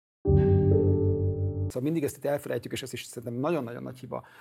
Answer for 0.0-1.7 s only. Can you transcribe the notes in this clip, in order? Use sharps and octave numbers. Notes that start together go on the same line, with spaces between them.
G1 F#2 D3 G4
A4